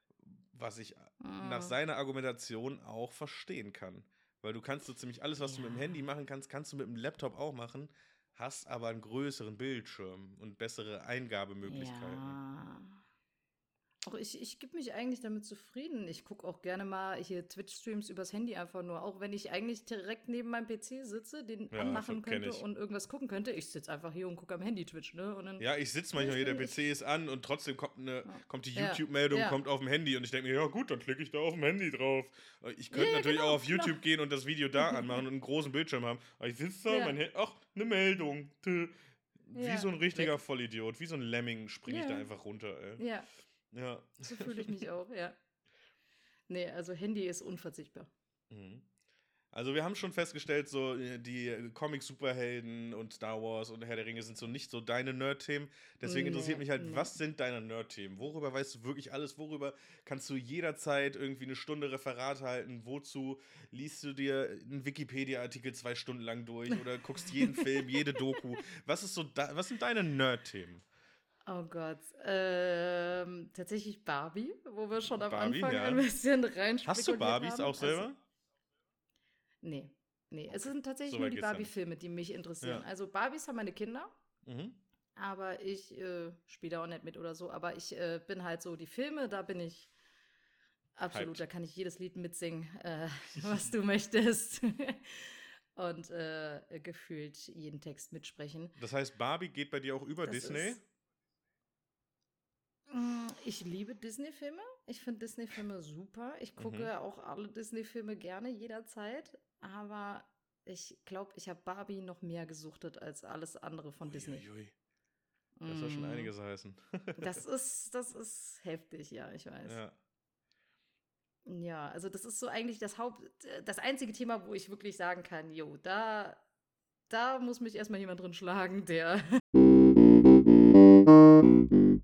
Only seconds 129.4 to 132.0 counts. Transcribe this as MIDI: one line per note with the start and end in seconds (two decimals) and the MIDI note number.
129.54 129.90 36
129.95 130.18 34
130.24 130.37 36
130.45 130.73 34
130.73 131.00 43
131.07 131.38 51
131.42 131.62 35
131.71 131.93 31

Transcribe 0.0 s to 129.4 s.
Was ich nach Mm. seiner Argumentation auch verstehen kann. Weil du kannst so ziemlich alles, was du mit dem Ja. Handy machen kannst, kannst du mit dem Laptop auch machen, hast aber einen größeren Bildschirm und bessere Eingabemöglichkeiten. Ja. Auch ich, ich gebe mich eigentlich damit zufrieden. Ich gucke auch gerne mal hier Twitch-Streams übers Handy einfach nur. Auch wenn ich eigentlich direkt neben meinem PC sitze, den Ja, anmachen könnte und irgendwas gucken könnte. Ich sitze einfach hier und gucke am Handy Twitch, ne? Und dann, Ja, ich sitze manchmal hier, der PC ist an und trotzdem kommt, eine, kommt die Ja. YouTube-Meldung, Ja. kommt auf dem Handy und ich denke mir, ja gut, dann klicke ich da auf dem Handy drauf. Ich könnte Ja, natürlich genau, auch auf genau. YouTube gehen und das Video da anmachen und einen großen Bildschirm haben. Aber ich sitze da, Ja. mein Handy, ach, eine Meldung. Wie Ja, so ein richtiger Vollidiot, wie so ein Lemming springe ich Ja. da einfach runter, ey. ja, Ja. so fühle ich mich auch, ja. Nee, also Handy ist unverzichtbar. Mhm. Also wir haben schon festgestellt, so äh, die Comic-Superhelden und Star Wars und Herr der Ringe sind so nicht so deine Nerd-Themen. Deswegen Nee, interessiert mich halt, nee. was sind deine Nerd-Themen? Worüber weißt du wirklich alles? Worüber kannst du jederzeit irgendwie eine Stunde Referat halten? Wozu liest du dir einen Wikipedia-Artikel zwei Stunden lang durch oder guckst jeden Film, jede Doku? Was ist so, was sind deine Nerd-Themen? Oh Gott. Ähm, tatsächlich Barbie, wo wir schon am Barbie, Anfang ja. ein bisschen rein Hast du Barbies haben. auch selber? Also, nee. Nee, es sind tatsächlich so nur die Barbie-Filme, die mich interessieren. Ja. Also Barbies haben meine Kinder. Mhm. Aber ich äh, spiele da auch nicht mit oder so. Aber ich äh, bin halt so, die Filme, da bin ich absolut, Hyped. da kann ich jedes Lied mitsingen, äh, was du möchtest. Und äh, gefühlt jeden Text mitsprechen. Das heißt, Barbie geht bei dir auch über das Disney? Ist, ich liebe Disney-Filme. Ich finde Disney-Filme super. Ich gucke mhm. auch alle Disney-Filme gerne jederzeit. Aber ich glaube, ich habe Barbie noch mehr gesuchtet als alles andere von ui, Disney. Ui, ui. Das soll schon mm. einiges heißen. das ist, das ist heftig, ja, ich weiß. Ja. Ja, also das ist so eigentlich das Haupt, das einzige Thema, wo ich wirklich sagen kann, jo, da, da muss mich erstmal jemand drin schlagen, der,